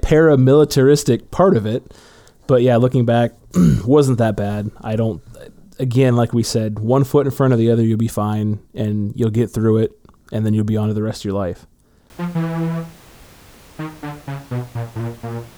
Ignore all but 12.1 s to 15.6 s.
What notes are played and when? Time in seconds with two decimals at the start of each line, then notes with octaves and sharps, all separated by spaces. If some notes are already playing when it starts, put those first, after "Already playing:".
12.19 F3
12.35 E3
13.79 D#3
14.03 D3
14.27 C#3
14.51 B2
14.75 A#2
14.96 A2
15.00 A#2
15.23 A#2